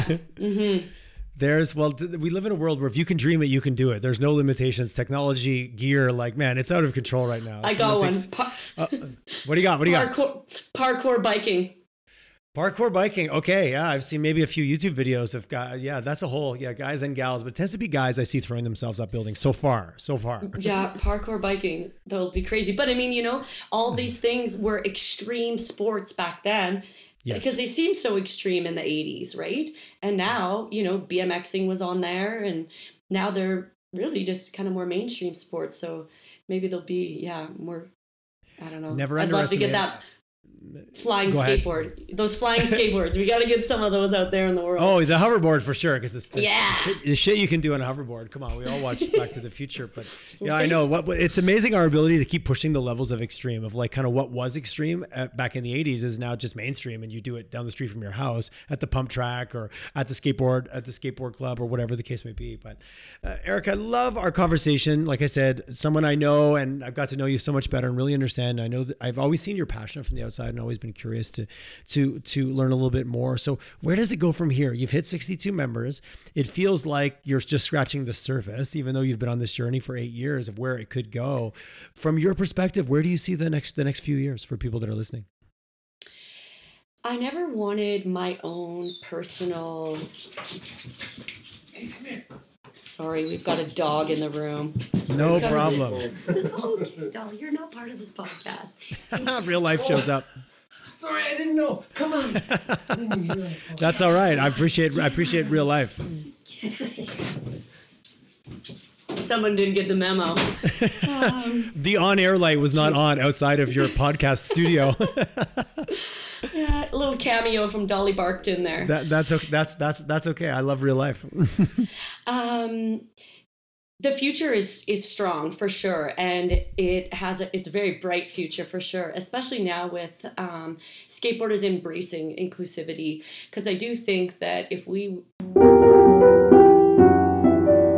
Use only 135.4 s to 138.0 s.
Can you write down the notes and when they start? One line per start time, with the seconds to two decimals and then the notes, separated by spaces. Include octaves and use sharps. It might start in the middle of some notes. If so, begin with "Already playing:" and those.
Already playing: F#3
135.56 G4
135.61 E2 A#4
135.82 A#4
135.91 G4
136.06 F#3
136.21 B4
136.51 E3 G4
136.98 F#2 F#4
137.44 E3 E5
137.66 D5